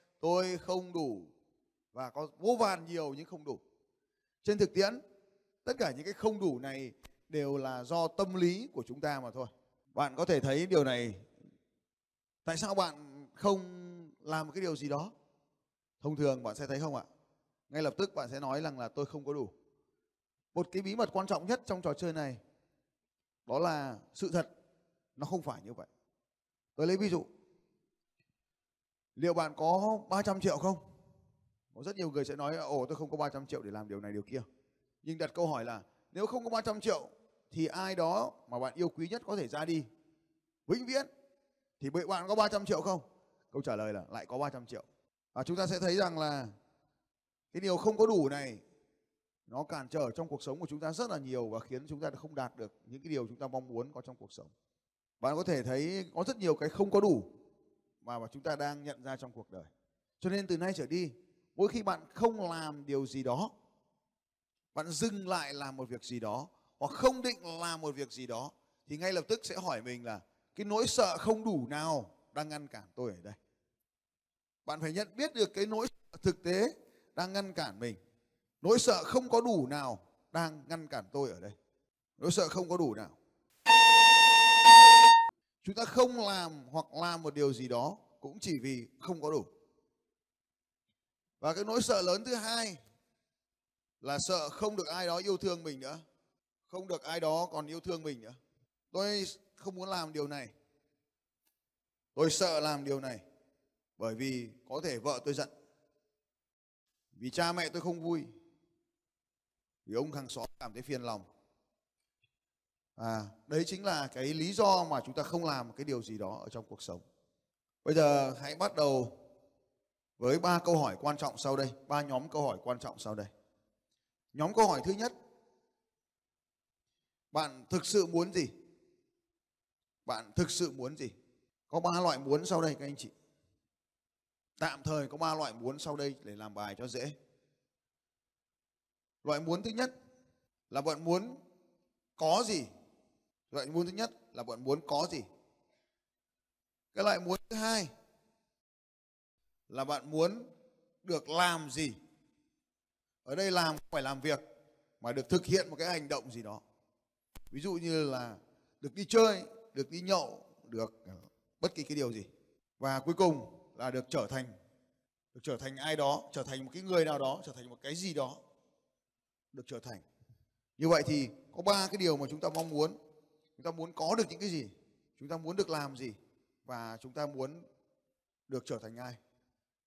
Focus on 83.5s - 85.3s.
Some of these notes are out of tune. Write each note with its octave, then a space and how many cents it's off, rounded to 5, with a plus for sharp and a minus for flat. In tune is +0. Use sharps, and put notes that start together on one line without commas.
A#5 -40
A#5 -25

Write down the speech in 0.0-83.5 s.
Tôi không đủ và có vô vàn nhiều nhưng không đủ. Trên thực tiễn, tất cả những cái không đủ này đều là do tâm lý của chúng ta mà thôi. Bạn có thể thấy điều này. Tại sao bạn không làm cái điều gì đó? Thông thường bạn sẽ thấy không ạ? Ngay lập tức bạn sẽ nói rằng là tôi không có đủ một cái bí mật quan trọng nhất trong trò chơi này, đó là sự thật. Nó không phải như vậy. Tôi lấy ví dụ. Liệu bạn có 300 triệu không? Có rất nhiều người sẽ nói, ồ, tôi không có 300 triệu để làm điều này, điều kia. Nhưng đặt câu hỏi là, nếu không có 300 triệu thì ai đó mà bạn yêu quý nhất có thể ra đi? Vĩnh viễn. Thì bạn có 300 triệu không? Câu trả lời là, lại có 300 triệu. Và chúng ta sẽ thấy rằng là cái điều không có đủ này nó cản trở trong cuộc sống của chúng ta rất là nhiều và khiến chúng ta không đạt được những cái điều chúng ta mong muốn có trong cuộc sống. Bạn có thể thấy có rất nhiều cái không có đủ mà mà chúng ta đang nhận ra trong cuộc đời. Cho nên từ nay trở đi, mỗi khi bạn không làm điều gì đó, bạn dừng lại làm một việc gì đó hoặc không định làm một việc gì đó thì ngay lập tức sẽ hỏi mình là cái nỗi sợ không đủ nào đang ngăn cản tôi ở đây bạn phải nhận biết được cái nỗi sợ thực tế đang ngăn cản mình nỗi sợ không có đủ nào đang ngăn cản tôi ở đây. Nỗi sợ không có đủ nào.